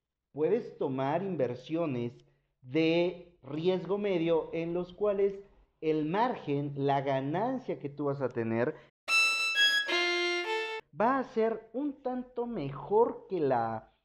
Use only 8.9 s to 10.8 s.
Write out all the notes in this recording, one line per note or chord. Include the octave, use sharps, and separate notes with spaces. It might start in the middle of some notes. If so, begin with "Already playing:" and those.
E6
G#6
F4
A4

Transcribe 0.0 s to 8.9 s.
Puedes tomar inversiones de riesgo medio en los cuales el margen, la ganancia que tú vas a tener